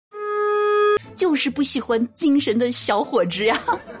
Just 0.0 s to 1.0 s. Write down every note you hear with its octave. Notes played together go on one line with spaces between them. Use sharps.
G#4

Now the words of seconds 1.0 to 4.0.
就是不喜欢精神的小伙子呀。